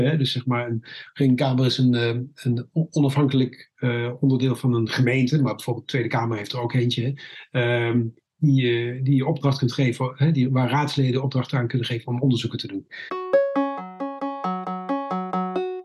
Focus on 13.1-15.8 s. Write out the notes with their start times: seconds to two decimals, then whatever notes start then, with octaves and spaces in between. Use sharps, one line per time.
13.11 F#4
13.33 C#5
13.56 C#4
13.78 F#3
14.00 C#4
14.21 C#4
14.44 F#3
14.67 F#3
14.89 C#4
15.11 F#3
15.33 F#3
15.56 F#4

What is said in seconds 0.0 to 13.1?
Hè? Dus zeg maar, een rekenkamer is een, een onafhankelijk onderdeel van een gemeente. Maar bijvoorbeeld de Tweede Kamer heeft er ook eentje. Ehm, die, je, die opdracht kunt geven, hè, die, waar raadsleden opdracht aan kunnen geven om onderzoeken te doen.